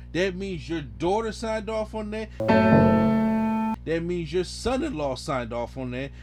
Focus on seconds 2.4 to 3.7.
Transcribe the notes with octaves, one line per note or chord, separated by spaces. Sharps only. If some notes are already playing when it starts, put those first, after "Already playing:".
Already playing: A2
F#2 A3 A4
F#1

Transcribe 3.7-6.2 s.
That means your son-in-law signed off on that.